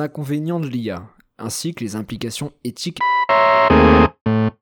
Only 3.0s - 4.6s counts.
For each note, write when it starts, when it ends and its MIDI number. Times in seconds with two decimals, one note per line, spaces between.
3.01 3.23 83
3.29 3.68 73
3.29 3.68 76
3.29 3.68 82
3.29 3.68 84
3.70 4.06 39
3.70 4.06 57
3.70 4.06 58
3.70 4.06 60
3.70 4.06 68
3.70 4.06 87
4.26 4.48 45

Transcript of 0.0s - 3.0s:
inconvénients de l'IA, ainsi que les implications éthiques